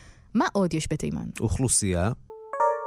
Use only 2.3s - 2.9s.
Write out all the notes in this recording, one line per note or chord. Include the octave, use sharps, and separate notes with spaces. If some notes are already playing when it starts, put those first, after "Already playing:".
Already playing: A4
C#5
A#4 D5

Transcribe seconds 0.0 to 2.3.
מה עוד יש בתימן? אוכלוסייה